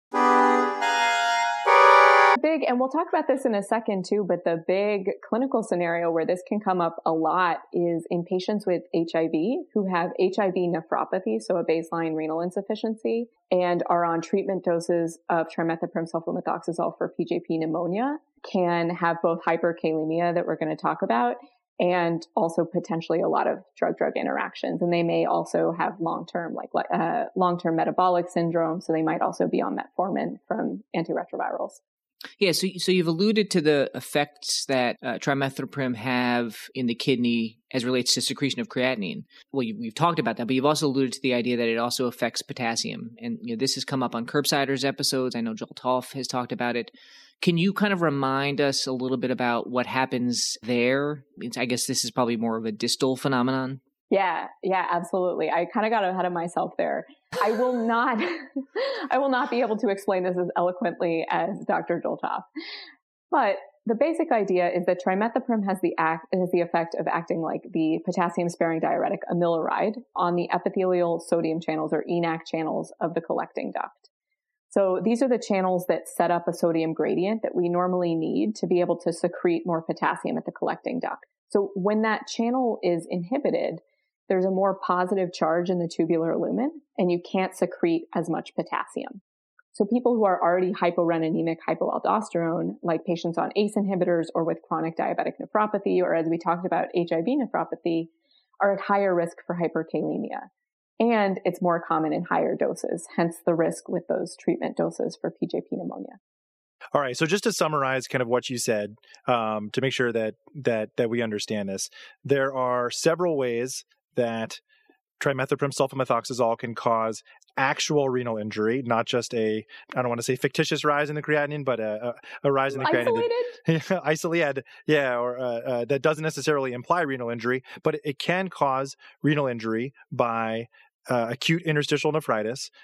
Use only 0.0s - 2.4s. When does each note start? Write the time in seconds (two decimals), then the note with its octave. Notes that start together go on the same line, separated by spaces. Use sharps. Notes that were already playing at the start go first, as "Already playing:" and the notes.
0.14 B3 D4 G4 G#4 B4
0.81 F5 G#5 A#5 F6 F#6
1.66 G4 G#4 A#4 B4 C#5 D5